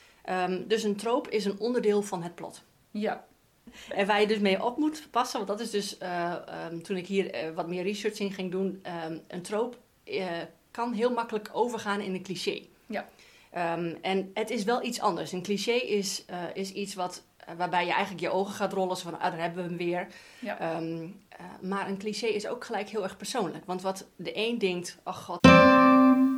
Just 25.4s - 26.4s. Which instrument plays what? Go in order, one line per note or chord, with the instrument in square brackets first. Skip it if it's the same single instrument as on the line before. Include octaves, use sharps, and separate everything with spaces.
[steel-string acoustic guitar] C4 D5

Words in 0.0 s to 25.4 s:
Ehm, dus een troop is een onderdeel van het plot. Ja. En waar je dus mee op moet passen, want dat is dus eh, ehm, toen ik hier eh, wat meer research in ging doen, een troop kan heel makkelijk overgaan in een cliché. Ja. Ehm, en het is wel iets anders. Een cliché is, eh, is iets wat, eh, waarbij je eigenlijk je ogen gaat rollen, zo van, ah, daar hebben we hem weer. Ja. Ehm, eh, maar een cliché is ook gelijk heel erg persoonlijk. Want wat de een denkt, ach god,